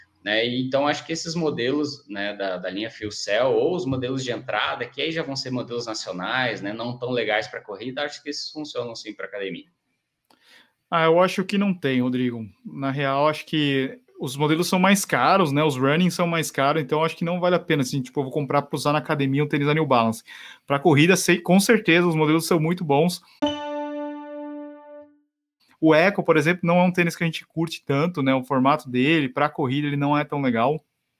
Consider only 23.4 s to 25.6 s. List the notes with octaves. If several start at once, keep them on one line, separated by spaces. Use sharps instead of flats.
D4 F#7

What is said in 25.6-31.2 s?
O Echo, por exemplo, não é um tênis que a gente curte tanto, né? O formato dele, para corrida, ele não é tão legal.